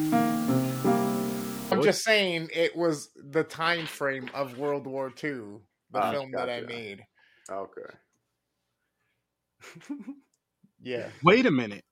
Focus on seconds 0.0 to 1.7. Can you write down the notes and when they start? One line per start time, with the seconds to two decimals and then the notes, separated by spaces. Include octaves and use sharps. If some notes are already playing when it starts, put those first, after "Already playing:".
Already playing: D#3
0.12 A#3
0.48 C3
0.84 G3 A#3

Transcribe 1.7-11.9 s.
I'm what- just saying it was the time frame of World War II, the Ah, film that I made. Okay. Yeah, Wait a minute.